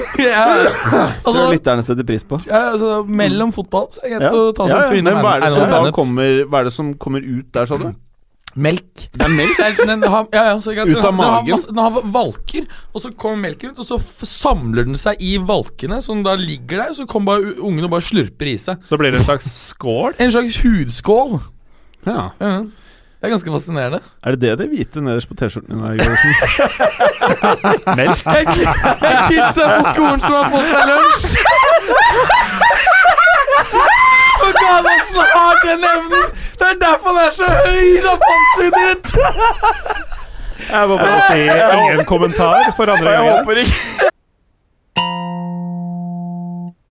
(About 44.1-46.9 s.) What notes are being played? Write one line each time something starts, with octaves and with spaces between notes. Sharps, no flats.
F3 A#5 B5